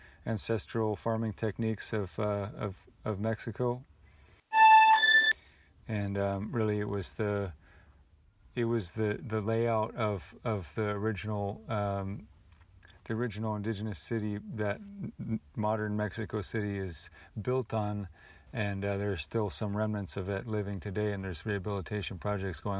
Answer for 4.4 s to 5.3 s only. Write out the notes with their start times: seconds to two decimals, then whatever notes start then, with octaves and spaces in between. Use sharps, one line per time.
4.55 A5
4.97 A6